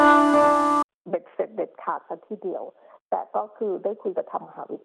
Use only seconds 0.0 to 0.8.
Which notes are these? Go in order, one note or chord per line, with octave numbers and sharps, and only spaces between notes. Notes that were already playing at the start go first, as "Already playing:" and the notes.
Already playing: D4 E4
D4